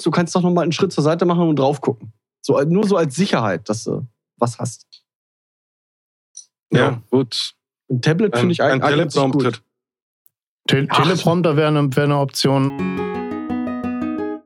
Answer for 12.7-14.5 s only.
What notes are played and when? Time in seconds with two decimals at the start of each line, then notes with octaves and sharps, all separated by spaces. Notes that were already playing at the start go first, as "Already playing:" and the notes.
Already playing: C#3
12.79 F#3
12.97 G#4
13.14 B3
13.31 D#4
13.50 B3
13.67 D#5
13.84 B3
14.01 D#4
14.18 G#4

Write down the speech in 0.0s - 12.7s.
Du kannst doch nochmal einen Schritt zur Seite machen und drauf gucken. So, nur so als Sicherheit, dass du was hast. Ja, ja. gut. Ein Tablet finde ich ein, ein Teleprompter. Te Teleprompter wäre eine, wär eine Option.